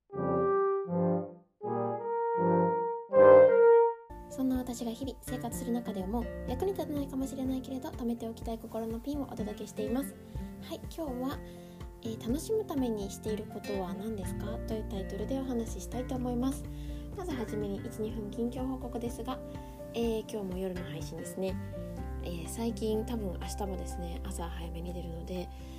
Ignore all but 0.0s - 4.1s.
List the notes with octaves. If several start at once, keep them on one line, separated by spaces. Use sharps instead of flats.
F2 C#3 G3 G4
G2 F3
A#2 G3 G#4
A#4
G2 F3
G2 D#3 G3 C5
A#4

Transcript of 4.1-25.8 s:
そんな私が日々生活する中でも役に立たないかもしれないけれど貯めておきたい心のピンをお届けしています。はい今日は、えー、楽しむためにしていることは何ですか？というタイトルでお話ししたいと思います。まずはじめに12分近況報告ですが、えー、今日も夜の配信ですね。えー、最近多分明日もですね朝早めに出るので